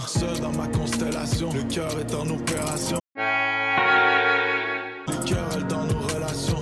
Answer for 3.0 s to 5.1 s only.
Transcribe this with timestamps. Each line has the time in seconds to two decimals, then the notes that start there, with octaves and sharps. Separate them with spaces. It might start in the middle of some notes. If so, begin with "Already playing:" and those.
3.18 A2 C#4 G5
3.78 F#4 A#4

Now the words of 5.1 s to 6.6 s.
Les cœurs dans nos relations.